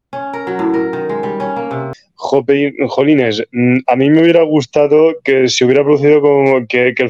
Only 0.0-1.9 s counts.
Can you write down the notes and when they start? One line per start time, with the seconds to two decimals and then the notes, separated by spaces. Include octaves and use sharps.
0.13 C#4
0.33 A#4
0.47 F#3
0.59 A2
0.74 A#4
0.93 D#3
1.09 G#3
1.23 G3
1.40 C#4
1.56 A#3
1.71 C3